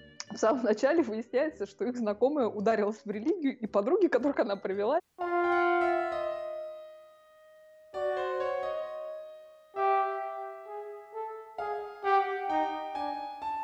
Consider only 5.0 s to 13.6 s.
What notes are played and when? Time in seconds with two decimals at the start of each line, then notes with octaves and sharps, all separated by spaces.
5.20 F4 F5
5.44 G5
5.52 F#5
5.81 E5
6.12 D#5
7.94 F#4 D5
8.17 C5
8.40 C#5
8.63 D#5
9.76 G4 E5
10.68 G#4
11.14 A4
11.58 G#4 F5
12.04 G4 F#5
12.50 D#4 G5
12.95 D4 G#5
13.42 A5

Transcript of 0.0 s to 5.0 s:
в самом начале выясняется, что их знакомая ударилась в религию, и подруги, которых она привела,